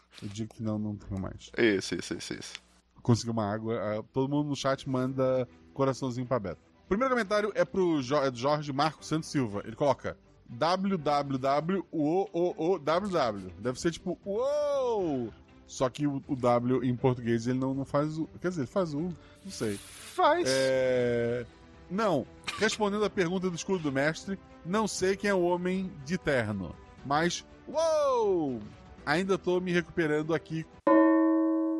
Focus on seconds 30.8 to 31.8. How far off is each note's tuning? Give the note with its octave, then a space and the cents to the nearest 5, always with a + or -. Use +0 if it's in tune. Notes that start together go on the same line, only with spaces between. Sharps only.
E4 -40 C#5 +0 C6 -45